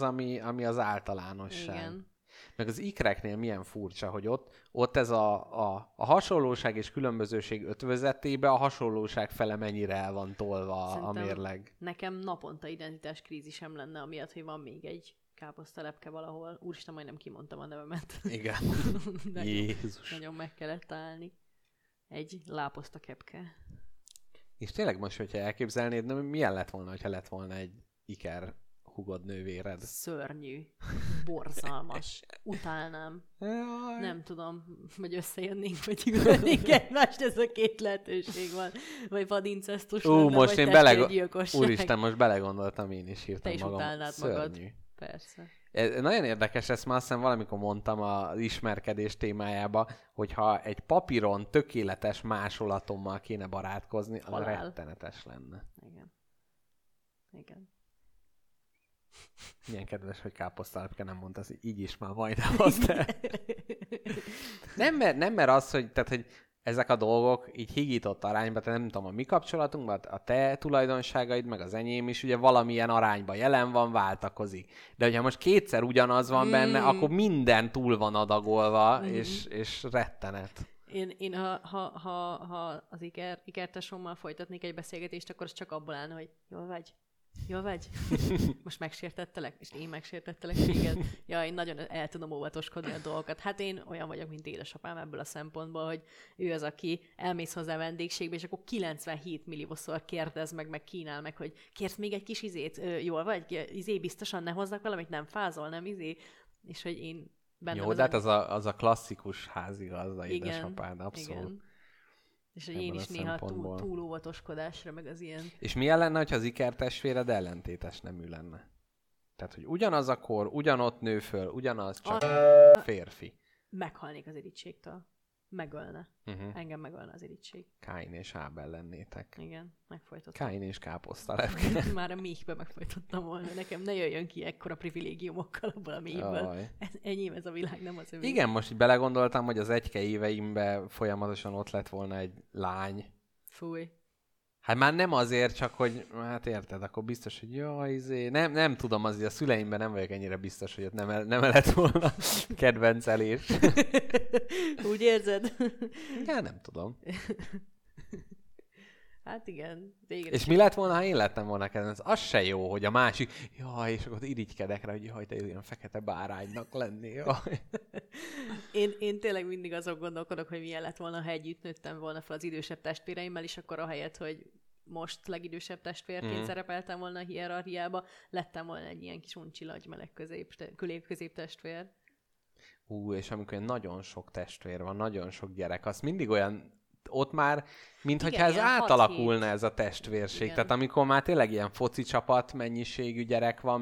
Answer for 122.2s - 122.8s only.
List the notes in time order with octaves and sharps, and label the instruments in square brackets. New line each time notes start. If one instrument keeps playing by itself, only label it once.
[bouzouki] D3